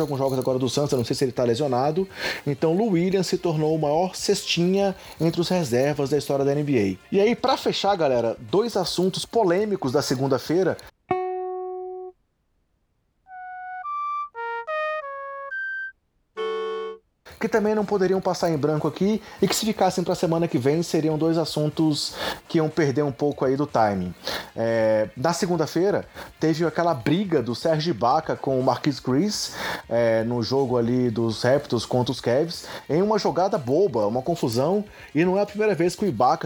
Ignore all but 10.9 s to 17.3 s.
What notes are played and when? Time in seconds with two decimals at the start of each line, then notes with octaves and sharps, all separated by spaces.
11.11 F#4
13.29 F#5
13.84 D6
14.36 A#4
14.68 D#5
15.03 C#5
15.51 G6
16.37 G3 F#4 A4